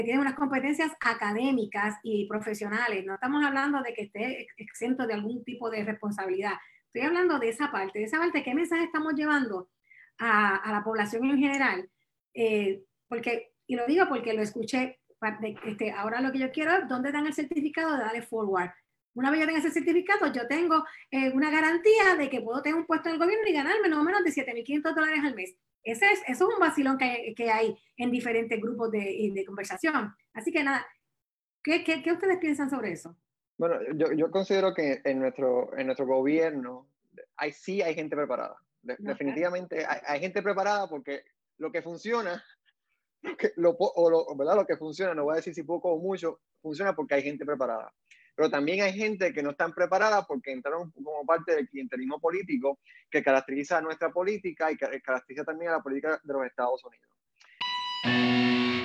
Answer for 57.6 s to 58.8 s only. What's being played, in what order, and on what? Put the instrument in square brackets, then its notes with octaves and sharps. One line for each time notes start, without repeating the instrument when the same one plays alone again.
[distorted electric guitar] B5
[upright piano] B2 A6 [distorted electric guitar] A#3 F#4